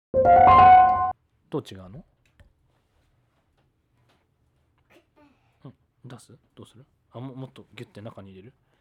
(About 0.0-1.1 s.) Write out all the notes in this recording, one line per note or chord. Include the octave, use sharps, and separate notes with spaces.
C5
F5
F#5
C6
F#5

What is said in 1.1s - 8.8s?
どう違うの？うん。出す？どうする？あももっとギュッて中に入れる？